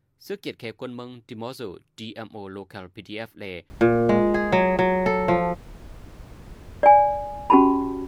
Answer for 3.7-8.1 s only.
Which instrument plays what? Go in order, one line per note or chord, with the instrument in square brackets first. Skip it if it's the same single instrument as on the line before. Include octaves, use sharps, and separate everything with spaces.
[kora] A#2
G#3
G#4
F#3
F#3
A4
F3
[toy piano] D5 G#5
C#4 F#4 G4 A5 B5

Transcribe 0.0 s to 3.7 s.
ซึกเกียรติเคกลเมืองดิมอโซ DMO Local PDF เล